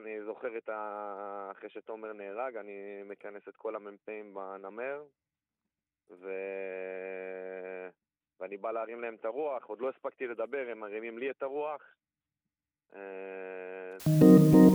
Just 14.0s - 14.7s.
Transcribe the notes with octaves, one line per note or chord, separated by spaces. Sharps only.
D#3
F#3 C4 D#4 A#4
D#3
F#3 C4 D#4 A#4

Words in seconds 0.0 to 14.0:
אני זוכר את ה... אחרי שתומר נהרג, אני מכנס את כל המ"פים בנמר, ו... ואני בא להרים להם את הרוח, עוד לא הספקתי לדבר, הם מרימים לי את הרוח, אה,